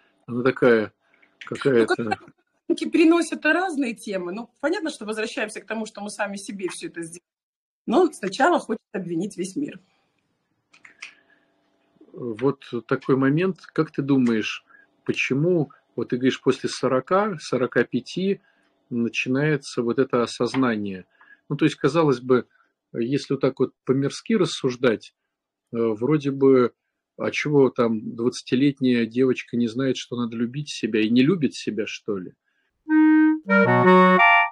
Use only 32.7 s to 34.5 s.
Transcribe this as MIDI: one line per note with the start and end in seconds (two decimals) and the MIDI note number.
32.89 33.31 63
33.48 33.65 55
33.48 33.65 70
33.65 33.82 47
33.65 33.82 54
33.65 33.82 59
33.65 33.82 66
33.84 34.18 54
33.84 34.18 66
34.18 34.43 77
34.18 34.43 79
34.18 34.43 81
34.18 34.43 82
34.18 34.43 86